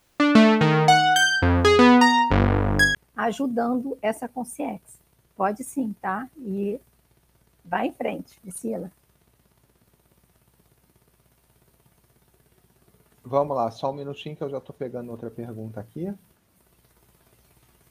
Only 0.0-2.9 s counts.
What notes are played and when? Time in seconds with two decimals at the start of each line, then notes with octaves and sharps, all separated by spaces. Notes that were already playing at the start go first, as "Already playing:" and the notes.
0.20 D4
0.35 A3
0.61 D#3
0.88 F#5
1.16 G6
1.42 F2
1.65 G#4
1.79 B3
2.01 A#5
2.31 G1
2.79 G#6